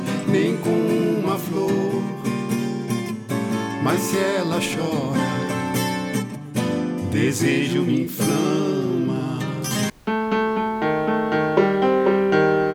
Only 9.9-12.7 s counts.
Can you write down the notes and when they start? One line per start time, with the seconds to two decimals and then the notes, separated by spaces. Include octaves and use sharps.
10.07 A3
10.32 A3
10.56 A3
10.82 D#3
11.07 A3
11.32 D#3
11.57 G3
11.82 C4
12.06 G3
12.32 D#3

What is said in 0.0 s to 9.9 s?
nem com uma flor, mas se ela chora, desejo me inflama.